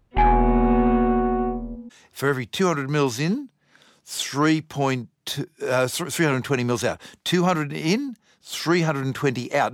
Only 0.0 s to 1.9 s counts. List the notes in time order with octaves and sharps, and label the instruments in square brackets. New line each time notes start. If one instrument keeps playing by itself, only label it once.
[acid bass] E1 [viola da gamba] A#3 B3 [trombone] F#4 [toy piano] F#5 G#5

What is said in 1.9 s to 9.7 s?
for every 200 mils in, 3.2, uh, 320 mils out. 200 in, 320 out.